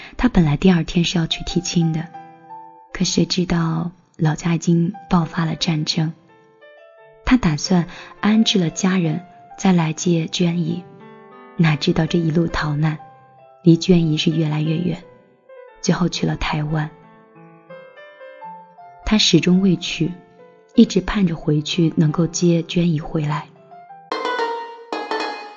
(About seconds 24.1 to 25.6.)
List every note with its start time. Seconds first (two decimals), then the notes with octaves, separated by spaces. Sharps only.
24.12 C5
24.25 B4
24.39 A#4
24.92 G#4
25.11 A4
25.20 G#4